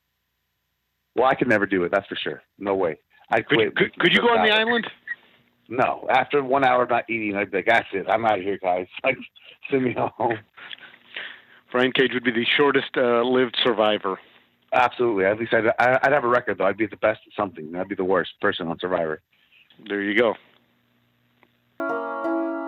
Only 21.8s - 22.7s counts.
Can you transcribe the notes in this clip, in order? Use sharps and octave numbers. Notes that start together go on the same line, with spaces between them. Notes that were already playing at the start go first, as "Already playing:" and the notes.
Already playing: C#4 E4
A#3
C#4 E4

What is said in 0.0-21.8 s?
Well, I could never do it. That's for sure. No way. I Could, quit. could, could you go on the island? No. After one hour of not eating, I'd be like, "That's it. I'm out of here, guys. Like, send me home." Brian Cage would be the shortest uh, lived survivor. Absolutely. At least I'd, I- I'd have a record though. I'd be the best at something. I'd be the worst person on Survivor. There you go.